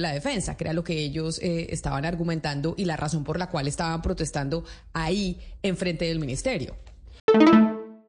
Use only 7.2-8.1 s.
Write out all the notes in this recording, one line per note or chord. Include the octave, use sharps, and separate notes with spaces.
A4
A3
D#4
E4
A3